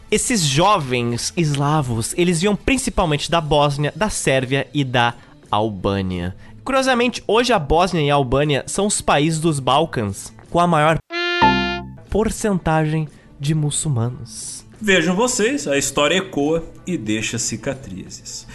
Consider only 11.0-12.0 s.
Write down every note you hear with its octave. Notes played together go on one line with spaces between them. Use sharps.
F4
C2 A5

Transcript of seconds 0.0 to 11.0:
Esses jovens eslavos, eles iam principalmente da Bósnia, da Sérvia e da Albânia. Curiosamente, hoje a Bósnia e a Albânia são os países dos Balcãs com a maior